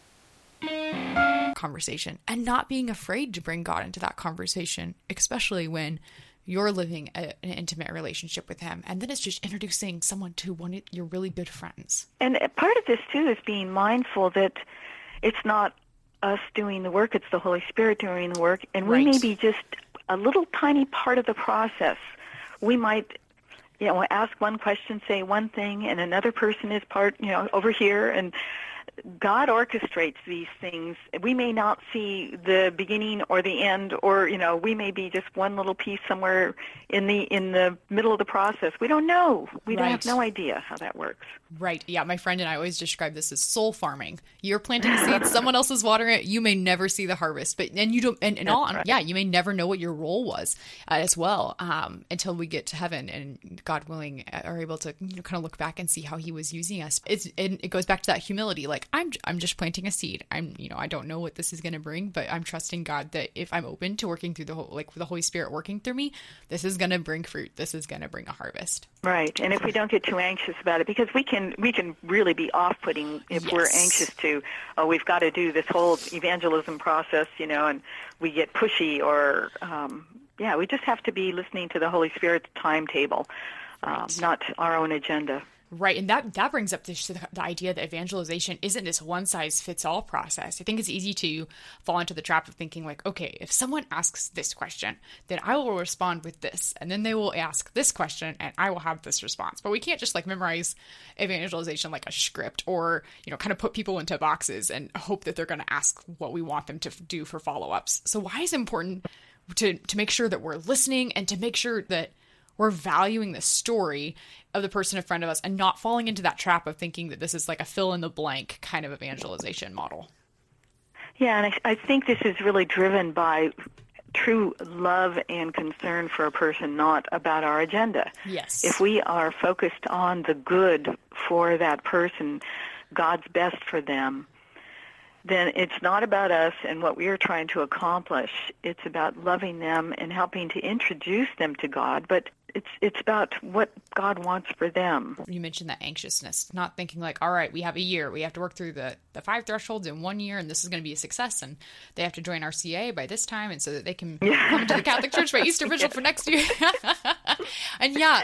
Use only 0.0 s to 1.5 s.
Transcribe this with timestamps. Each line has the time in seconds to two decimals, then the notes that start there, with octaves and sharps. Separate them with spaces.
0.63 D#4 D#5
0.93 F#3 C4
1.16 C#4 D4 F5 F6